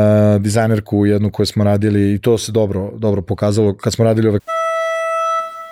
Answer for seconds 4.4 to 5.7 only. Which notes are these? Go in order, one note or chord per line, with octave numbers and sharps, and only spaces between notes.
E5